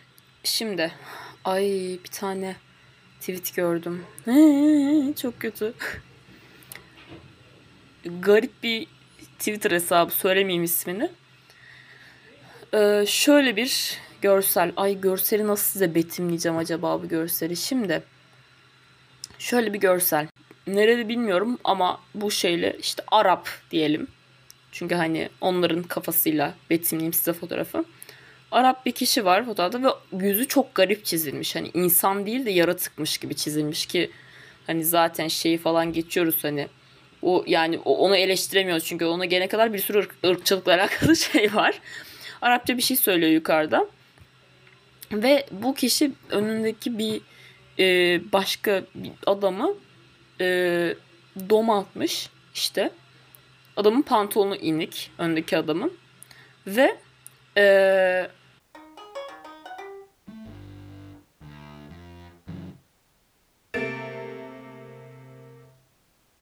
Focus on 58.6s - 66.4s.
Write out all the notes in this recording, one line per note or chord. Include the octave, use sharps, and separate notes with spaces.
D#4
G#4
C#5
D#3
D#4
F#5
G4
A3
G1
D2
F2
F#2 C#3 E3 F3
C3 A3 A#3 A6 D7 E7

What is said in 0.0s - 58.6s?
Şimdi ay bir tane tweet gördüm. çok kötü. Garip bir Twitter hesabı söylemeyeyim ismini. Ee, şöyle bir görsel. Ay görseli nasıl size betimleyeceğim acaba bu görseli. Şimdi şöyle bir görsel. Nerede bilmiyorum ama bu şeyle işte Arap diyelim. Çünkü hani onların kafasıyla betimleyeyim size fotoğrafı. Arap bir kişi var fotoğrafta ve yüzü çok garip çizilmiş. Hani insan değil de yaratıkmış gibi çizilmiş ki hani zaten şeyi falan geçiyoruz hani o yani onu eleştiremiyoruz çünkü ona gene kadar bir sürü ırk, ırkçılıkla alakalı şey var. Arapça bir şey söylüyor yukarıda. Ve bu kişi önündeki bir e, başka bir adamı e, dom atmış işte. Adamın pantolonu inik öndeki adamın. Ve Ee,